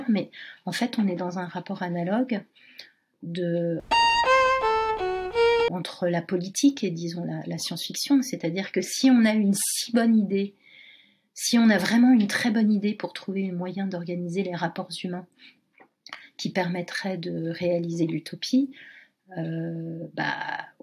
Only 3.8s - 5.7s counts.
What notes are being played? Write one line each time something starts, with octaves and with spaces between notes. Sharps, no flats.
A#5
C5
A4
F#4
A#4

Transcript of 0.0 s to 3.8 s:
mais en fait, on est dans un rapport analogue de,